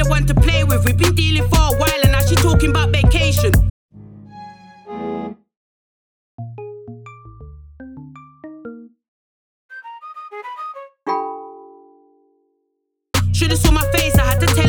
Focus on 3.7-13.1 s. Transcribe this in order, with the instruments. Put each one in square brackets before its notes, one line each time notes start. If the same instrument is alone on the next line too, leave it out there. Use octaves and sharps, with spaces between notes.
[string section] G#1 C#2
F#3 G#5
[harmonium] E2 G#4 [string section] G3 A3 F4
[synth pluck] A#2
G#4
A#2
D6
A1
D2
C4
D3
D6
D#4
A#3
[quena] G6
A#5
D#6
D#6
G#4
B5
D#6
C#5
[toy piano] D4 F4 G4 A4 G5 B5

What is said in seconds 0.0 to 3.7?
the one to play with. We've been dealing for talking about vacation.